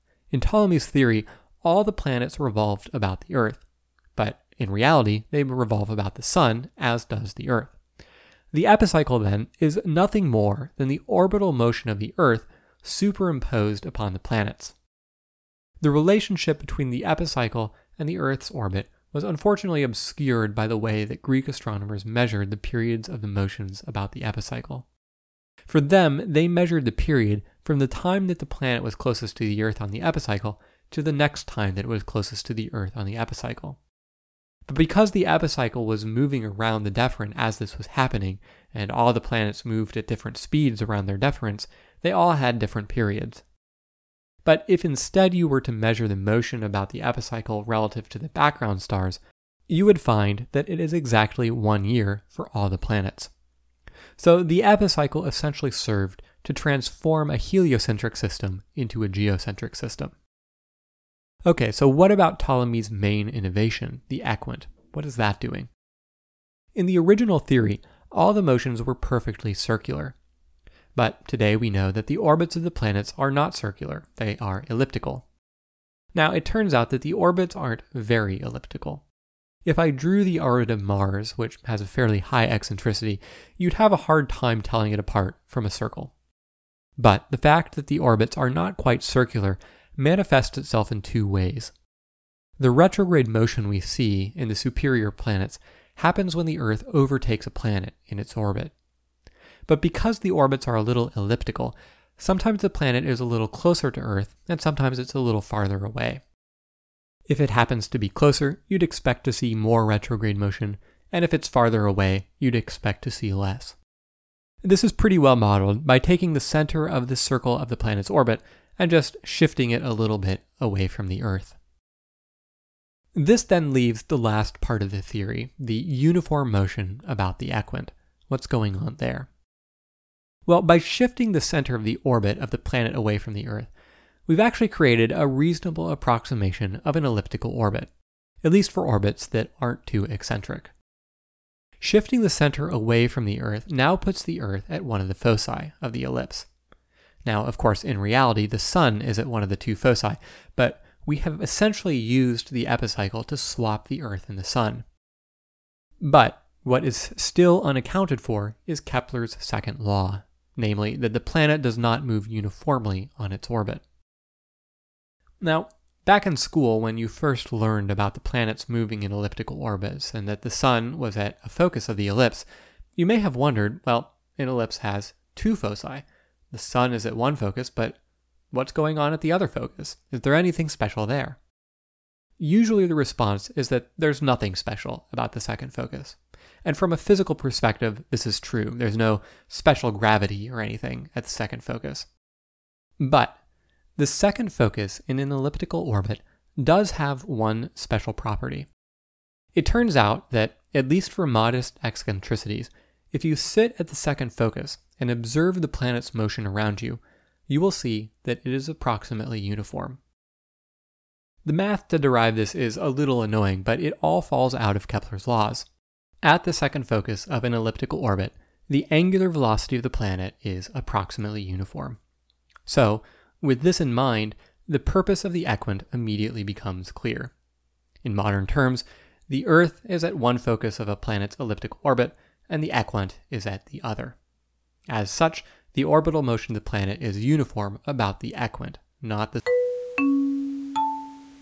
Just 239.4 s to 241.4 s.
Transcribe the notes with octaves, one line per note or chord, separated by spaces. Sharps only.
B4
C#4
A5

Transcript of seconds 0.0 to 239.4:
In Ptolemy's theory, all the planets revolved about the Earth, but in reality, they revolve about the Sun, as does the Earth. The epicycle, then, is nothing more than the orbital motion of the Earth superimposed upon the planets. The relationship between the epicycle and the Earth's orbit was unfortunately obscured by the way that Greek astronomers measured the periods of the motions about the epicycle. For them, they measured the period from the time that the planet was closest to the Earth on the epicycle to the next time that it was closest to the Earth on the epicycle. But because the epicycle was moving around the deferent as this was happening, and all the planets moved at different speeds around their deferents, they all had different periods. But if instead you were to measure the motion about the epicycle relative to the background stars, you would find that it is exactly one year for all the planets. So the epicycle essentially served to transform a heliocentric system into a geocentric system. Okay, so what about Ptolemy's main innovation, the equant? What is that doing? In the original theory, all the motions were perfectly circular. But today we know that the orbits of the planets are not circular, they are elliptical. Now, it turns out that the orbits aren't very elliptical. If I drew the orbit of Mars, which has a fairly high eccentricity, you'd have a hard time telling it apart from a circle. But the fact that the orbits are not quite circular manifests itself in two ways. The retrograde motion we see in the superior planets happens when the Earth overtakes a planet in its orbit. But because the orbits are a little elliptical, sometimes the planet is a little closer to Earth and sometimes it's a little farther away. If it happens to be closer, you'd expect to see more retrograde motion, and if it's farther away, you'd expect to see less. This is pretty well modeled by taking the center of the circle of the planet's orbit and just shifting it a little bit away from the Earth. This then leaves the last part of the theory, the uniform motion about the equant. What's going on there? Well, by shifting the center of the orbit of the planet away from the Earth, we've actually created a reasonable approximation of an elliptical orbit, at least for orbits that aren't too eccentric. Shifting the center away from the Earth now puts the Earth at one of the foci of the ellipse. Now, of course, in reality, the Sun is at one of the two foci, but we have essentially used the epicycle to swap the Earth and the Sun. But what is still unaccounted for is Kepler's second law, namely that the planet does not move uniformly on its orbit. Now, back in school, when you first learned about the planets moving in elliptical orbits and that the Sun was at a focus of the ellipse, you may have wondered well, an ellipse has two foci. The Sun is at one focus, but what's going on at the other focus? Is there anything special there? Usually the response is that there's nothing special about the second focus. And from a physical perspective, this is true. There's no special gravity or anything at the second focus. But the second focus in an elliptical orbit does have one special property. It turns out that, at least for modest eccentricities, if you sit at the second focus and observe the planet's motion around you, you will see that it is approximately uniform. The math to derive this is a little annoying, but it all falls out of Kepler's laws. At the second focus of an elliptical orbit, the angular velocity of the planet is approximately uniform. So, with this in mind, the purpose of the equant immediately becomes clear. In modern terms, the Earth is at one focus of a planet's elliptic orbit, and the equant is at the other. As such, the orbital motion of the planet is uniform about the equant, not the